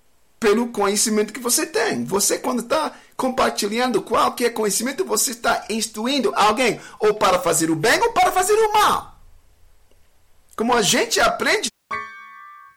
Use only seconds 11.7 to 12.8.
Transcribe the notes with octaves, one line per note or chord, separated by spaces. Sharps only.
C#6 D6 G6 A6 B6 C#7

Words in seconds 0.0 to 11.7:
pelo conhecimento que você tem. Você, quando está compartilhando qualquer conhecimento, você está instruindo alguém ou para fazer o bem ou para fazer o mal. Como a gente aprende